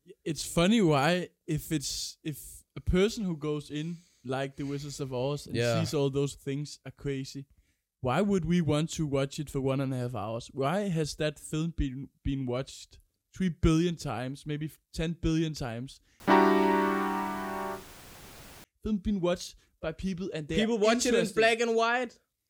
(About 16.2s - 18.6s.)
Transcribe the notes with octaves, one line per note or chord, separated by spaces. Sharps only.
G3 D4 E4 F#4 G4 A#5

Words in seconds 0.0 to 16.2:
It's funny why if it's if a person who goes in like the Wizards of Oz and Yeah. sees all those things are crazy. Why would we want to watch it for one and a half hours? Why has that film been been watched three billion times, maybe ten billion times?